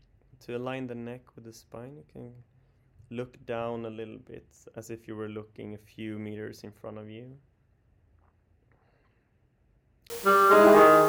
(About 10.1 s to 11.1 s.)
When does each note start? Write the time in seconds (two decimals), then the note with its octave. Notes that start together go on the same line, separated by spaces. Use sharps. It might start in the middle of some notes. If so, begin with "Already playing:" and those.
Already playing: A#4
10.25 G3
10.50 G#3 D#4
10.59 E4
10.67 G4
10.74 D#3 G#4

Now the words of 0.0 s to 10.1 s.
To align the neck with the spine, you can look down a little bit as if you were looking a few meters in front of you.